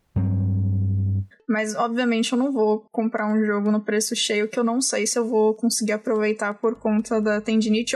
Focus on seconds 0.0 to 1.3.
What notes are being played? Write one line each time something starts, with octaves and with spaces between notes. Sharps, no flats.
G2 F#3 C4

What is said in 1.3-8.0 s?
Mas, obviamente, eu não vou comprar um jogo no preço cheio que eu não sei se eu vou conseguir aproveitar por conta da tendinite.